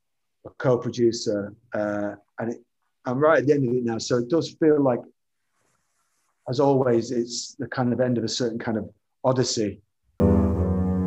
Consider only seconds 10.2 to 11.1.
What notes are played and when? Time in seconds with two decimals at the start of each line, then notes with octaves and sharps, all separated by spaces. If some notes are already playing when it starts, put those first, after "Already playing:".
Already playing: E2 G2
10.55 F#2